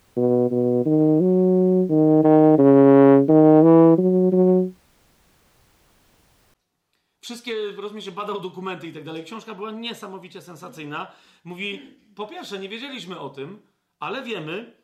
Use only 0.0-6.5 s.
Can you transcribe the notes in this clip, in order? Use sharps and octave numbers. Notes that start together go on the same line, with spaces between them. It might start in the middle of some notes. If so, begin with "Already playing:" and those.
B2
B2
D#3
F#3
D#3
D#3
C#3
D#3
E3
F#3
F#3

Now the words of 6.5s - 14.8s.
wszystkie, rozumiem, się badał dokumenty i tak dalej. Książka była niesamowicie sensacyjna. Mówi, po pierwsze, nie wiedzieliśmy o tym, ale wiemy,